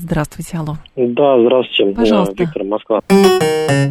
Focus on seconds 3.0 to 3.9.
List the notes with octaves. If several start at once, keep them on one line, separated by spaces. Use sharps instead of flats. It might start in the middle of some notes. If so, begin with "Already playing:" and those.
G3
F#4
D#3
C#3